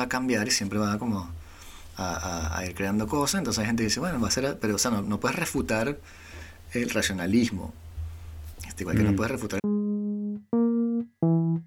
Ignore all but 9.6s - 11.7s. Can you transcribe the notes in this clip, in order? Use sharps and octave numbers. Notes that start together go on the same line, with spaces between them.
G#3
A#3
E3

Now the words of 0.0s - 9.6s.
va a cambiar y siempre va como a, a, ir creando cosas. Entonces hay gente que dice, bueno, va a ser, pero o sea, no, no puedes refutar el racionalismo. Este, igual que no puedes refutar